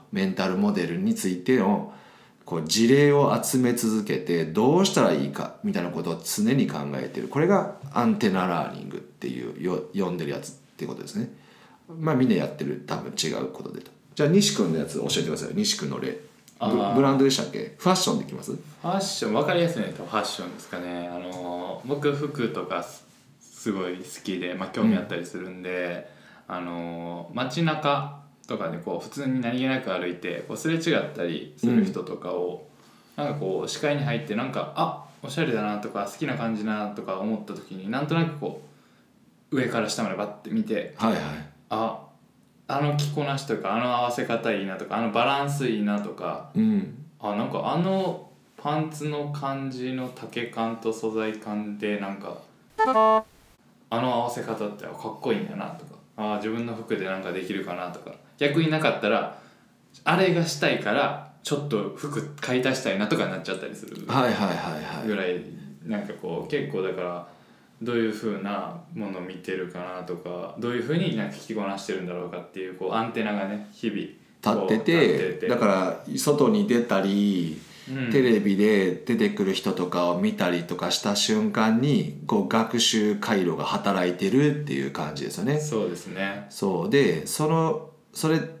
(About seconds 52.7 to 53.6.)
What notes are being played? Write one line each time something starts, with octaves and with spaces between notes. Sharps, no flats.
A4
C4
A3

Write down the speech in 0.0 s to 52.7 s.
メンタルモデルについてのこう事例を集め続けてどうしたらいいかみたいなことを常に考えてる。これがアンテナラーニングっていうよ呼んでるやつっていうことですね。まあみんなやってる多分違うことでと。じゃあ西君のやつ教えてください。西君の例。ブランドでしたっけ？ファッションできます？ファッション分かりやすいねとファッションですかね。あの僕服とかすすごい好きで、まあ、興味あったりするんで、あのー街中とかでこう普通に何気なく歩いてこうすれ違ったりする人とかを、なんかこう視界に入ってなんかあおしゃれだなとか好きな感じだなとか思った時になんとなくこう上から下までバッて見てはいはい。ああの着こなしとかあの合わせ方いいなとかあのバランスいいなとかうん。あなんかあのパンツの感じの丈感と素材感でなんか